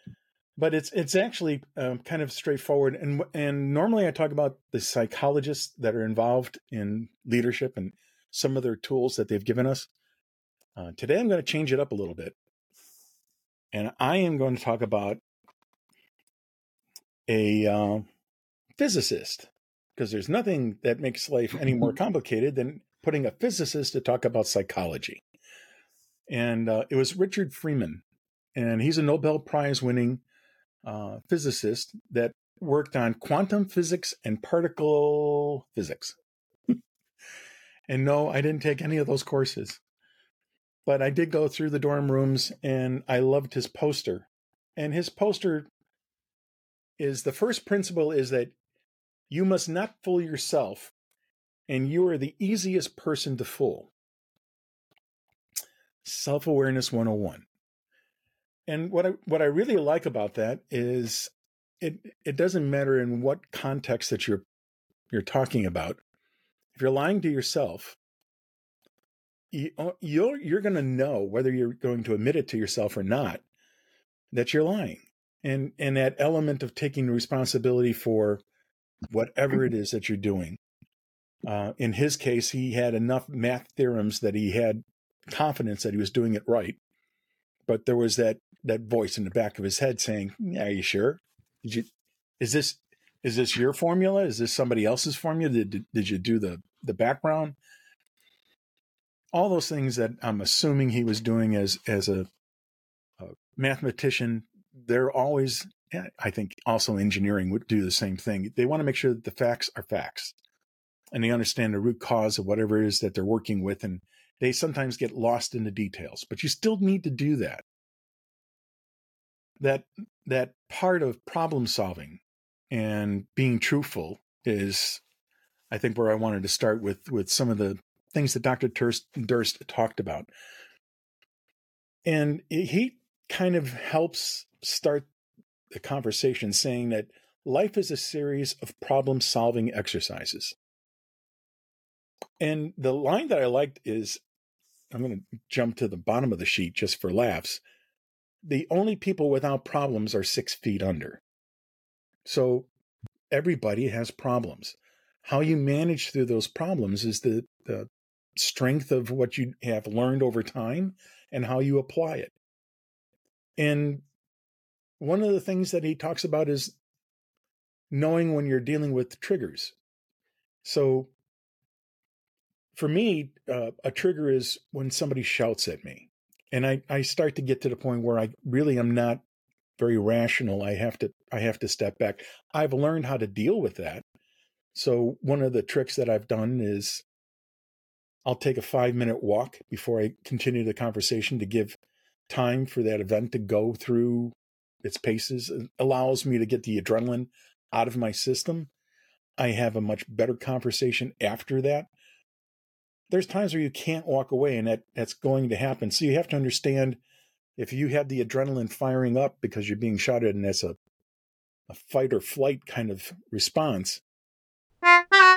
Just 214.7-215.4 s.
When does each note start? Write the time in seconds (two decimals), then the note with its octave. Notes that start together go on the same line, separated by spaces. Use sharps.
214.84 F4
215.13 G4
215.21 F#4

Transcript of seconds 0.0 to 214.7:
but it's it's actually um, kind of straightforward. And and normally I talk about the psychologists that are involved in leadership and some of their tools that they've given us. Uh, today I'm going to change it up a little bit, and I am going to talk about a uh, physicist because there's nothing that makes life any more complicated than putting a physicist to talk about psychology. And uh, it was Richard Feynman, and he's a Nobel Prize winning uh, physicist that worked on quantum physics and particle physics. and no, I didn't take any of those courses. But I did go through the dorm rooms and I loved his poster. And his poster is the first principle is that you must not fool yourself, and you are the easiest person to fool. Self awareness 101. And what I what I really like about that is it it doesn't matter in what context that you're you're talking about. If you're lying to yourself, you, uh, you're you're going to know whether you're going to admit it to yourself or not that you're lying. And and that element of taking responsibility for whatever it is that you're doing. Uh, in his case, he had enough math theorems that he had confidence that he was doing it right but there was that that voice in the back of his head saying, "Are you sure? Did you? Is this is this your formula? Is this somebody else's formula? Did did you do the the background? All those things that I'm assuming he was doing as as a, a mathematician. They're always, I think, also engineering would do the same thing. They want to make sure that the facts are facts, and they understand the root cause of whatever it is that they're working with, and they sometimes get lost in the details, but you still need to do that. That that part of problem solving and being truthful is, I think, where I wanted to start with with some of the things that Dr. Durst, Durst talked about, and he kind of helps start the conversation, saying that life is a series of problem solving exercises. And the line that I liked is I'm going to jump to the bottom of the sheet just for laughs. The only people without problems are six feet under. So everybody has problems. How you manage through those problems is the, the strength of what you have learned over time and how you apply it. And one of the things that he talks about is knowing when you're dealing with triggers. So for me, uh, a trigger is when somebody shouts at me. And I, I start to get to the point where I really am not very rational. I have to I have to step back. I've learned how to deal with that. So one of the tricks that I've done is I'll take a five minute walk before I continue the conversation to give time for that event to go through its paces. It allows me to get the adrenaline out of my system. I have a much better conversation after that there's times where you can't walk away and that that's going to happen. So you have to understand if you have the adrenaline firing up because you're being shot at and that's a, a fight or flight kind of response,